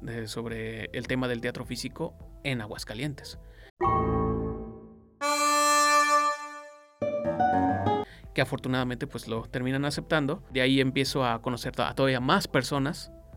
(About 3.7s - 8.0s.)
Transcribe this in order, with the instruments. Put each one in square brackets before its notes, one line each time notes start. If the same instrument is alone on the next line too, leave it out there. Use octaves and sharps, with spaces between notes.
[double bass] A1 D#2 [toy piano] F4 G5 C#6
[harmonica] D4 D5
[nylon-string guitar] D5
E2
F#5
F#2
G2
G#4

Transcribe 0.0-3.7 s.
sobre el tema del teatro físico en Aguascalientes